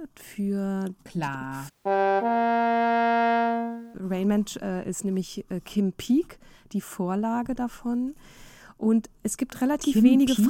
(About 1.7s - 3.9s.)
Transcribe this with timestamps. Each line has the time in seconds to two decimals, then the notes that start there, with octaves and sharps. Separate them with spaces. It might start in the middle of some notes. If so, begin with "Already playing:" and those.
1.86 G3
2.22 A#3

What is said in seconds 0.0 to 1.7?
Für Klar.